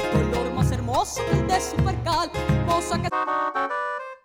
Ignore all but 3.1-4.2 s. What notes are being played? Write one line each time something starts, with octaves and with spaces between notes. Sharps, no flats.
D#4 F#4 C5
D4 D#4 F#4
C#4 F#4 A4 G5
B4 D5
C5